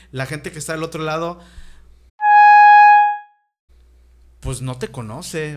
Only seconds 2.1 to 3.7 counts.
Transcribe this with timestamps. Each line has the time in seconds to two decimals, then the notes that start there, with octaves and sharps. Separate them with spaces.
2.22 G#5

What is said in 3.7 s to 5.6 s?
pues no te conoce.